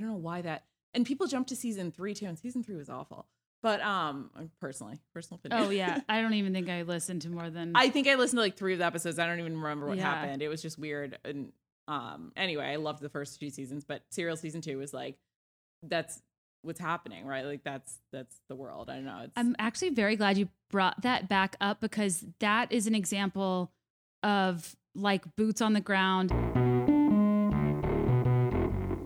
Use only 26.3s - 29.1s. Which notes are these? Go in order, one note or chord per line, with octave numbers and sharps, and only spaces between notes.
A#1
B2
D4
G#3
D2
D1
B2
B2
E1
F#1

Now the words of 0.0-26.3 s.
don't know why that and people jump to season three too and season three was awful but um personally personal opinion Oh yeah, I don't even think I listened to more than I think I listened to like three of the episodes. I don't even remember what Yeah. happened. It was just weird. And um, anyway, I loved the first two seasons, but Serial season two was like, that's what's happening, right? Like that's that's the world. I don't know. It's I'm actually very glad you brought that back up because that is an example of like boots on the ground.